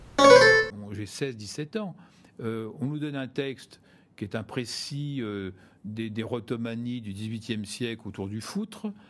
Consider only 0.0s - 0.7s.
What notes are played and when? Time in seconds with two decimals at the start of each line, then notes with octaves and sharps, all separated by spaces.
0.19 C#4
0.24 C#5
0.30 B4
0.36 C5
0.41 A4